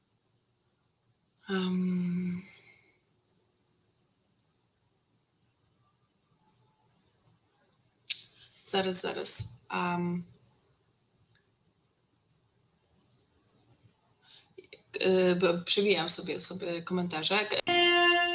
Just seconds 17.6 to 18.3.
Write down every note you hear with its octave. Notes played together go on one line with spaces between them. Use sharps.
F4